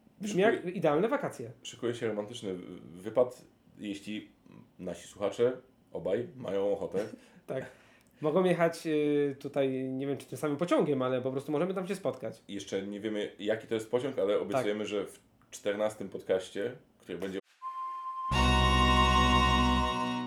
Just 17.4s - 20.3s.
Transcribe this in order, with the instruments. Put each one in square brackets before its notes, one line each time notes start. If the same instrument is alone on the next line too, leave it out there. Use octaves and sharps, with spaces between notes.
[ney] C6
[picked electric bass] C2 [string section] B2 F#3 D#4 [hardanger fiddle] F#4 A#5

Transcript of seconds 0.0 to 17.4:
Brzmi jak idealne wakacje. Szykuje się romantyczny wypad, jeśli nasi słuchacze, obaj, mają ochotę. Tak. Mogą jechać y, tutaj, nie wiem czy tym samym pociągiem, ale po prostu możemy tam się spotkać. Jeszcze nie wiemy, jaki to jest pociąg, ale obiecujemy, że w 14 podcaście, który będzie